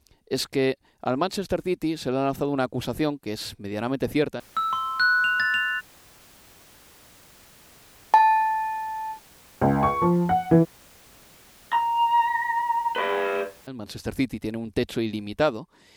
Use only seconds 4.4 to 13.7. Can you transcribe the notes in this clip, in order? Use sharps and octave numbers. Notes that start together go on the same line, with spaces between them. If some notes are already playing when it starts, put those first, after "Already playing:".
E6
C6
F#6
F7
A6
F7
A5
C#2
C#6
F3
F#5
E3
A#5
B4 D5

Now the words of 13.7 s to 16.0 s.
El Manchester City tiene un techo ilimitado.